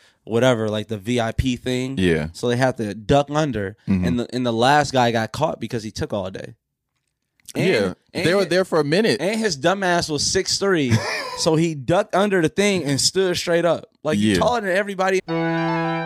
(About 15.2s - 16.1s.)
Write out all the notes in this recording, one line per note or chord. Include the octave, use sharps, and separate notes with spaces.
E3 F#5
G5
A5
G#5
G5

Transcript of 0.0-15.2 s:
whatever like the vip thing Yeah. so they had to duck under Mhm. and the and the last guy got caught because he took all day And- yeah. and they were there for a minute. and his dumbass was six three, so he ducked under the thing and stood straight up. Like Yeah. taller than everybody